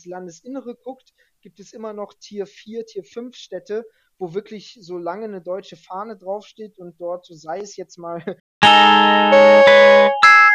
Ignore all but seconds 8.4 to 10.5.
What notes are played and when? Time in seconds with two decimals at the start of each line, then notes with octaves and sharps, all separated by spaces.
8.63 G#3 D#4 A4 G#5 F7 G7
9.32 C#5
9.67 G#3 B4
10.23 E6 G#6 C7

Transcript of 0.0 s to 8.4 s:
Landesinnere guckt, gibt es immer noch Tier 4, Tier 5 Städte, wo wirklich so lange eine deutsche Fahne draufsteht und dort, so sei es jetzt mal